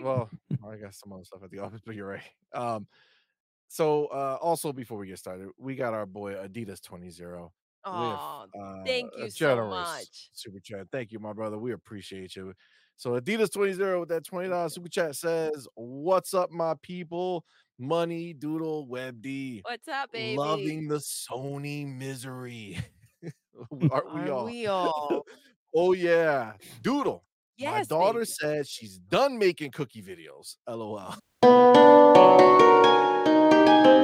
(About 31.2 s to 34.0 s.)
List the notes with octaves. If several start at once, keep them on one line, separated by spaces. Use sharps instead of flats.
B3
D4
F#3
F#4
A#4
G#5
D#4
G4
G#5
C4